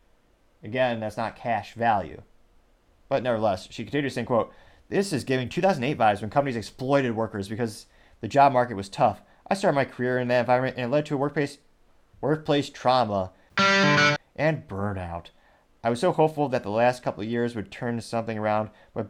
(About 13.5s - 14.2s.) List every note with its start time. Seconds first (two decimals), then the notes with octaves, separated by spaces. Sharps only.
13.59 G3
13.83 D3
13.98 D3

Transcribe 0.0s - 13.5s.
Again, that's not cash value. But nevertheless, she continues saying, quote, This is giving 2008 vibes when companies exploited workers because the job market was tough. I started my career in that environment and it led to a workplace, workplace trauma